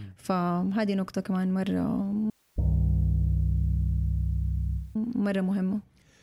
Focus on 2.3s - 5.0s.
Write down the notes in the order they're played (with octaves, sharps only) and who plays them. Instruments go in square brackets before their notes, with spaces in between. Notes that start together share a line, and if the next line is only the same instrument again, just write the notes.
[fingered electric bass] C2 G2 D#3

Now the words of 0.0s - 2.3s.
فهذه نقطة كمان مرة